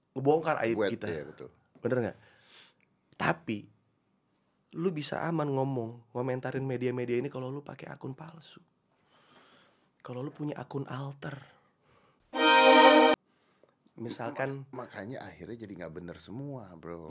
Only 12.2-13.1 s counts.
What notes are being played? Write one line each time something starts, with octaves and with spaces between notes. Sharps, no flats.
C4 D#4 A#4 D#5 G5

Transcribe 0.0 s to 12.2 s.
ngebongkar aib Buat, kita. iya, betul. Bener nggak? Tapi lu bisa aman ngomong, ngomentarin media-media ini kalau lu pakai akun palsu. Kalau lu punya akun alter.